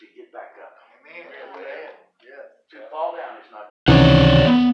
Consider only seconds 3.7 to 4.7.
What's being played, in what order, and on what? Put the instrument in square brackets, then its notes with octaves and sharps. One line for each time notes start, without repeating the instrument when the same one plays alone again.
[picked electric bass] C#2 C3 D#3 [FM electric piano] E3 C#4 [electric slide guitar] C#5 D5 F#5
[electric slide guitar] B3